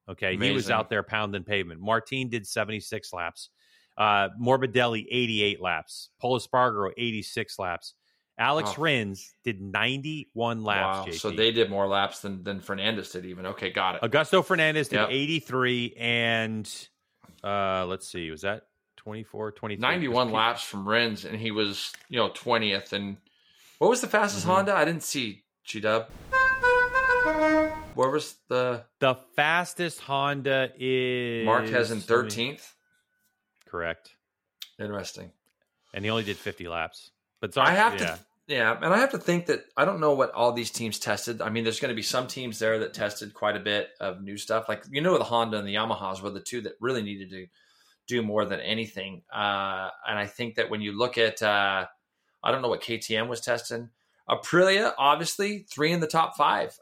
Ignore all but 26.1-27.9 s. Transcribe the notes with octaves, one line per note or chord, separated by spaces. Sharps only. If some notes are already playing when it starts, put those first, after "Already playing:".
C5
B4
C5
B4
D#4
D#4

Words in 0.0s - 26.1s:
Okay, Amazing. he was out there pounding pavement. Martin did seventy six laps. Uh, Morbidelli eighty eight laps. Pol Espargaro eighty six laps. Alex oh. Rins did 91 laps. Wow. So they did more laps than, than Fernandez did, even. Okay, got it. Augusto Fernandez did yep. 83, and uh, let's see, was that 24, 23? 91 laps from Rins, and he was, you know, 20th. And what was the fastest mm-hmm. Honda? I didn't see G Dub.